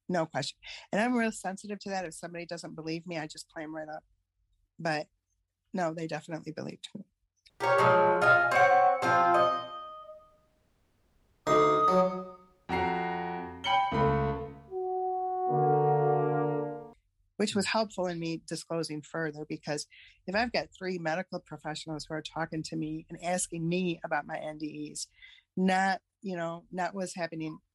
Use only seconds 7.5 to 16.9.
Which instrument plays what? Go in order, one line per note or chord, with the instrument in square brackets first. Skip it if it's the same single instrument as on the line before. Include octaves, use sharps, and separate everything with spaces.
[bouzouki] G4 A#4 C#5
F3 F#3 G#3
F4 D#5 G#5
C4 C#5 F#5
F3 C4 F4
D#5
[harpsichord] D2 D#4 C6 [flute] D#6
[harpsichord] F#3
[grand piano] F2 F#4 A#5 C7
G5 B5 C#7 F#7 G7
C#2 A3 B5
[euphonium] F#4
[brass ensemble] D3 A#3